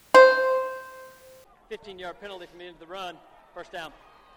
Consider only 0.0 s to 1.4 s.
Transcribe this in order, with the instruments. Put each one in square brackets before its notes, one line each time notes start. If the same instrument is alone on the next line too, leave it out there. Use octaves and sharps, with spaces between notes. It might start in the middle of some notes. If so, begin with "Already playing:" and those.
[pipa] C5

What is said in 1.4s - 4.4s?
15 yard penalty from the end of the run. First down.